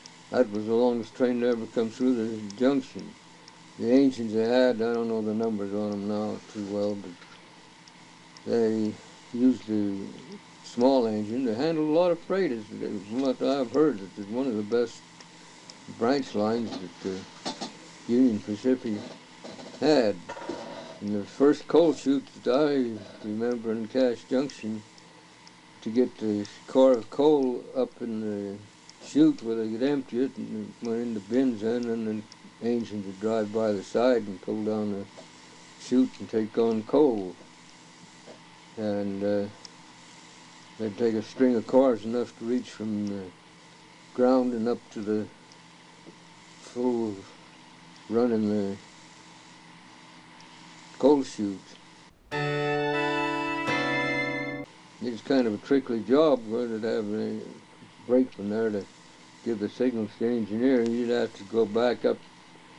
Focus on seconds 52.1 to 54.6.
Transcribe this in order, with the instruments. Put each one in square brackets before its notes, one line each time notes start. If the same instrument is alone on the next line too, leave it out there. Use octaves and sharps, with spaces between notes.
[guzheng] D3 [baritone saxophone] F#3 [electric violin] F#5 A5
[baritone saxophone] E4
[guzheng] C#3 B3 D4 [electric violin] A6 C7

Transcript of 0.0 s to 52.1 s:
That was the longest train to ever come through the junction. The engines they had, I don't know the numbers on them now too well, but they used the small engine to handle a lot of freight. Is what I've heard. It's one of the best branch lines that uh, Union Pacific had. And the first coal chute that I remember in Cache Junction to get the car of coal up in the chute where they could empty it and it went into bins in and then engine would drive by the side and pull down the chute and take on coal. And uh, They'd take a string of cars enough to reach from the ground and up to the full run in the coal chutes.